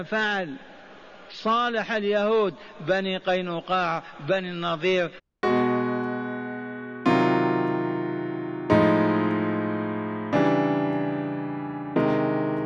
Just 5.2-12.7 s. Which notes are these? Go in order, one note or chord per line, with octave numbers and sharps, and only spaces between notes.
B2 G#3 F#4
C3 D#3 F#3 F4
A2 F3 G#3 D#4
C#3 E3 G3 D4
C3 D#3 G#3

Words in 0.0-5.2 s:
فعل؟ صالح اليهود بني قينقاع بني النضير